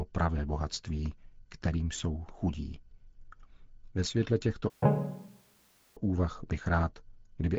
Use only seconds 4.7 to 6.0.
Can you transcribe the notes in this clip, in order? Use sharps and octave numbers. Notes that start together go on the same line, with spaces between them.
B2 D3 F#3 G#3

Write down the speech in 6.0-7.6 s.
úvah bych rád, kdyby